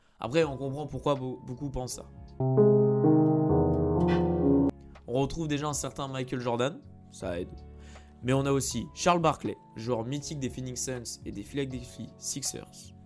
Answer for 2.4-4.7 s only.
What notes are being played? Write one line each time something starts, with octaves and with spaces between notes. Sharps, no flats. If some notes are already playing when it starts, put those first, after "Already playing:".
Already playing: C3
G#3
D#3
E2
F3
C#3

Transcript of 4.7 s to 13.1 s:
On retrouve déjà un certain Michael Jordan, ça aide. Mais on a aussi Charles Barkley, joueur mythique des Phoenix Suns et des Philadelphia Sixers.